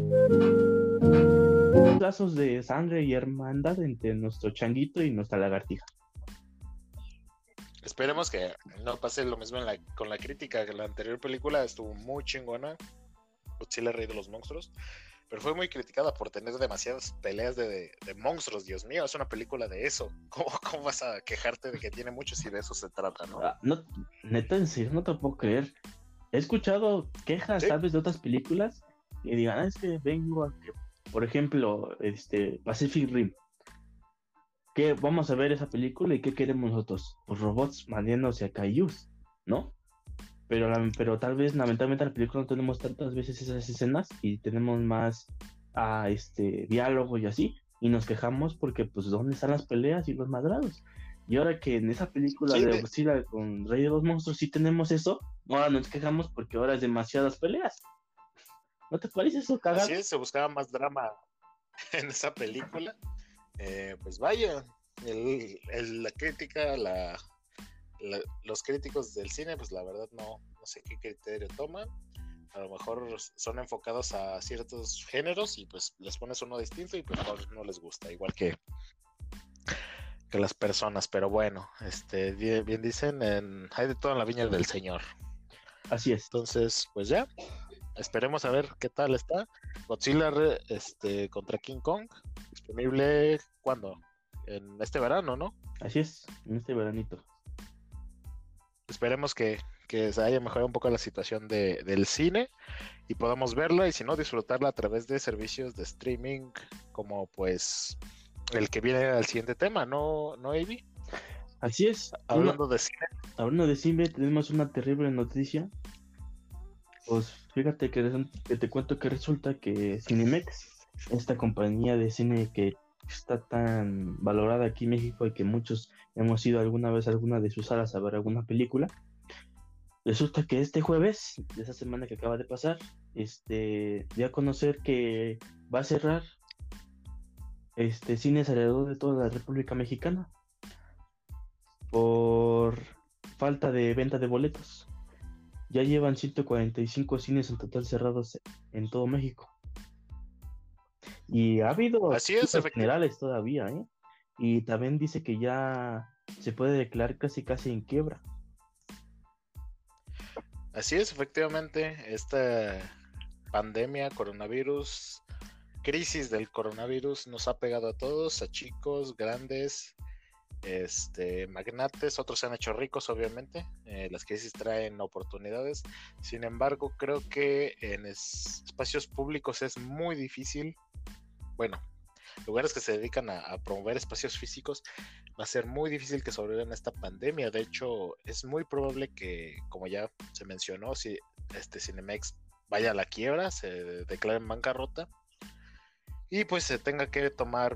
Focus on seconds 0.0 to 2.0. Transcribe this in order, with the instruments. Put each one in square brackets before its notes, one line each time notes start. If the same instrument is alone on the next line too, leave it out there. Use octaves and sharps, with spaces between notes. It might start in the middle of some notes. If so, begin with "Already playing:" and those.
Already playing: [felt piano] G#2 D#3 G#3
[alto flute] C5
[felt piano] G#2 F#3 A#3 C#4 [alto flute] A#4
[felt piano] F2 D#3 A#3 D#4 [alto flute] A#4
[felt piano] A#2 F#3 C#4 [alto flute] C5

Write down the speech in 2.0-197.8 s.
lazos de sangre y hermandad entre nuestro changuito y nuestra lagartija. Esperemos que no pase lo mismo con la crítica, que la anterior película estuvo muy chingona, Godzilla Rey de los Monstruos, pero fue muy criticada por tener demasiadas peleas de, monstruos, Dios mío, es una película de eso. ¿Cómo, ¿Cómo, vas a quejarte de que tiene muchos si de eso se trata, no? Ah, no neta, en serio, no te puedo creer. He escuchado quejas, ¿sabes?, de otras películas y digan, ah, es que vengo a que, por ejemplo, este Pacific Rim ¿Qué vamos a ver esa película y qué queremos nosotros? Pues robots mandiéndose a Kaijus, ¿no? Pero, pero tal vez, lamentablemente, en la película no tenemos tantas veces esas escenas y tenemos más a este diálogo y así. Y nos quejamos porque, pues, ¿dónde están las peleas y los madrados? Y ahora que en esa película de Godzilla con Rey de los Monstruos sí tenemos eso, ahora nos quejamos porque ahora es demasiadas peleas. ¿No te parece eso cagado? Se buscaba más drama en esa película eh, pues vaya, la crítica, la, los críticos del cine, pues la verdad no, no sé qué criterio toman. A lo mejor son enfocados a ciertos géneros y pues les pones uno distinto y pues no, les gusta, igual que, que las personas. Pero bueno, este bien, dicen, en, hay de todo en la viña del Señor. Así es. Entonces, pues ya, esperemos a ver qué tal está. Godzilla este, contra King Kong disponible cuando En este verano, ¿no? Así es, en este veranito. Esperemos que, se haya mejorado un poco la situación de, del cine y podamos verla y si no disfrutarla a través de servicios de streaming como pues el que viene al siguiente tema, ¿no, no Avi? Así es. Hablando de cine. Hablando de cine, tenemos una terrible noticia. Pues fíjate que, que te cuento que resulta que Cinemex esta compañía de cine que está tan valorada aquí en México y que muchos hemos ido alguna vez a alguna de sus salas a ver alguna película. Resulta que este jueves, de esa semana que acaba de pasar, este, dio a conocer que va a cerrar este cines alrededor de toda la República Mexicana por falta de venta de boletos. Ya llevan 145 cines en total cerrados en todo México. Y ha habido Así es, generales todavía, ¿eh? Y también dice que ya se puede declarar casi casi en quiebra. Así es, efectivamente, esta pandemia, coronavirus, crisis del coronavirus nos ha pegado a todos, a chicos, grandes, este, magnates, otros se han hecho ricos, obviamente. Eh, las crisis traen oportunidades. Sin embargo, creo que en espacios públicos es muy difícil bueno, lugares que se dedican a, promover espacios físicos, va a ser muy difícil que sobrevivan esta pandemia. De hecho, es muy probable que, como ya se mencionó, si este Cinemex vaya a la quiebra, se declare en bancarrota y pues se tenga que tomar